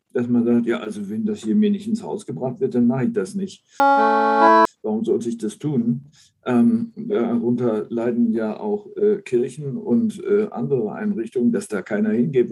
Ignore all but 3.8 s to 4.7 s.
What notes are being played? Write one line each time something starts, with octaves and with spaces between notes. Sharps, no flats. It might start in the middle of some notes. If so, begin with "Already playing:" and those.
Already playing: C#4
A3
E4